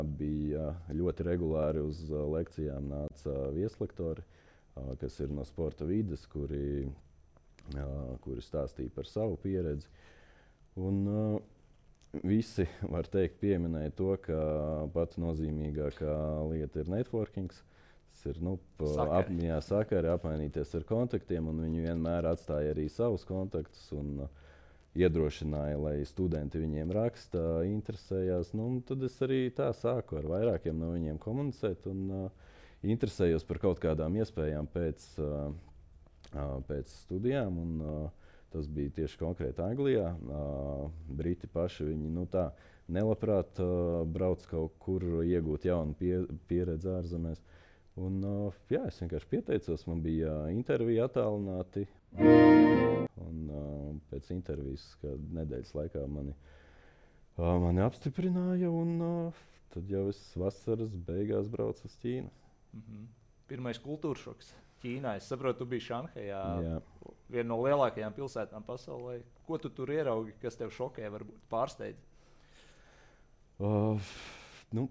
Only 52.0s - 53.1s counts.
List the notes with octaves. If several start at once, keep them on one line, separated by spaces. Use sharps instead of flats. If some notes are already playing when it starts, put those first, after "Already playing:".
F2 A#2 D#4 F4 A#4
E2 C4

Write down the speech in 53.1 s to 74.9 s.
Un, pēc intervijas, kad nedēļas laikā mani, mani apstiprināja, un tad jau es vasaras beigās braucu uz Ķīnu. Mm -hmm pirmais kultūras šoks Ķīnā. Es saprotu, tu biji Šanhajā, viena no lielākajām pilsētām pasaulē. Ko tu tur ieraugi, kas tev šokē, varbūt pārsteidz? Uh, nu,